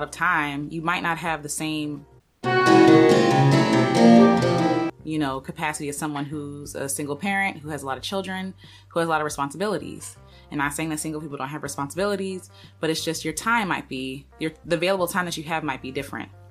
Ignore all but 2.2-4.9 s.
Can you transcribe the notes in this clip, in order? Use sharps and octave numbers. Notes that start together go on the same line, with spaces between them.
C3 F#4
E3 G#3 C#4
D#3
G#3 C4 F4
C#3
F#3 A3 C#4 E4
C3 G4
F3 A#3 D4
F2 G4
C3 F3
D#3 E4